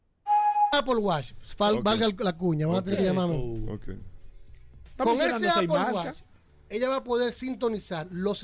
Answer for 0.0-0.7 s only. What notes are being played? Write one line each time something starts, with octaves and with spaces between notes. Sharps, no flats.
G#5